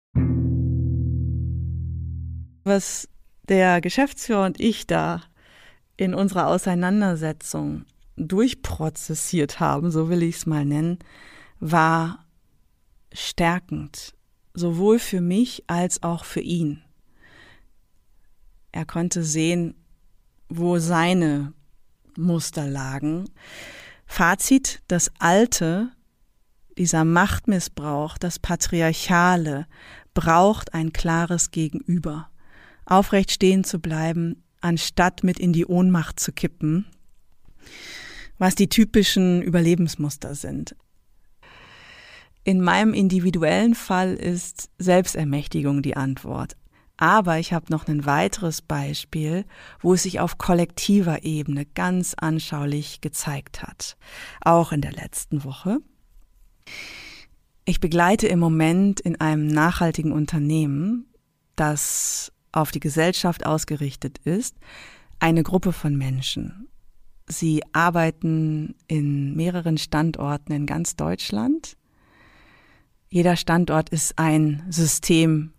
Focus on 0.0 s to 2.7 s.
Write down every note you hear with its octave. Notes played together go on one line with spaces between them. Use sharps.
E2 B2 E3 C4